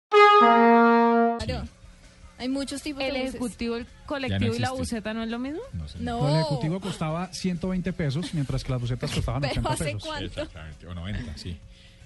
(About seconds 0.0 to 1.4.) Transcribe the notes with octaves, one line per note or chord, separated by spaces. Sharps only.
G#4
A#3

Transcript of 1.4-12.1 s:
claro. sí. Hay muchos tipos ¿El de ejecutivo, el colectivo no y la buseta no es lo mismo? No sé. No. El ejecutivo costaba 120 pesos, mientras que las bucetas costaban Pero 80 ¿hace pesos. cuánto? Exactamente, o 90, sí.